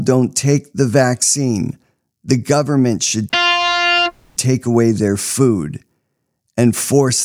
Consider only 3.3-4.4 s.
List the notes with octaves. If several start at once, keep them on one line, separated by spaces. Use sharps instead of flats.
F4